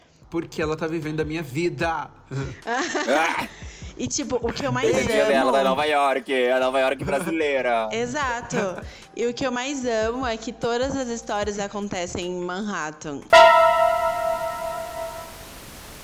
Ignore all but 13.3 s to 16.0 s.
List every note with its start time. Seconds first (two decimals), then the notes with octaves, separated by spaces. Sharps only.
13.33 E5 F5 A#5 B5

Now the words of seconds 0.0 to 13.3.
Porque ela tá vivendo a minha vida. E tipo, o que eu mais esse dia dela da amo. Nova York, a Nova York brasileira. Exato. E o que eu mais amo é que todas as histórias acontecem em Manhattan.